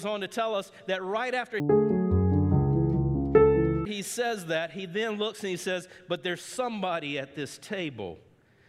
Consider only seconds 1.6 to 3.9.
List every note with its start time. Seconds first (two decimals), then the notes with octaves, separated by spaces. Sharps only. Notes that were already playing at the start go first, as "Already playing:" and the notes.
Already playing: D3
1.69 A3 G#4
1.90 F#3
2.10 F#2
2.32 D3
2.51 C#2
2.73 E3
2.94 C#2
3.15 C#3
3.34 C#2 A4
3.55 E3